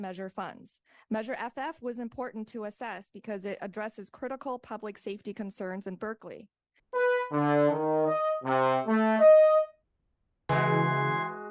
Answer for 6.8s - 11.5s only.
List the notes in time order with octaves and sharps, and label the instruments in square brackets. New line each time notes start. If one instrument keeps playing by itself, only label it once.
[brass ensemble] B4
D3
D#3
D#5
C3
A3
D#5
[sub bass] C#3 [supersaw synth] E3 [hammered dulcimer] G#3 F#4 [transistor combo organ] G#5 C6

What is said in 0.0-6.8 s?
measure funds. Measure FF was important to assess because it addresses critical public safety concerns in Berkeley.